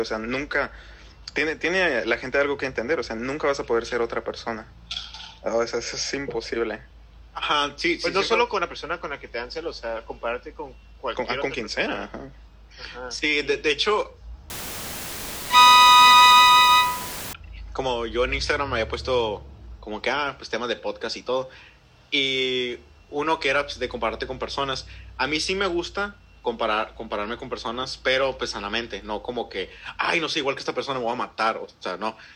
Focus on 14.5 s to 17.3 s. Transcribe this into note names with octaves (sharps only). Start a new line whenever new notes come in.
B5 D#6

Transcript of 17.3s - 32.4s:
como yo en Instagram me había puesto como que, ah, pues temas de podcast y todo. Y uno que era pues, de compararte con personas. A mí sí me gusta comparar, compararme con personas, pero pues sanamente, no como que, ay, no sé, igual que esta persona me voy a matar, o sea, no.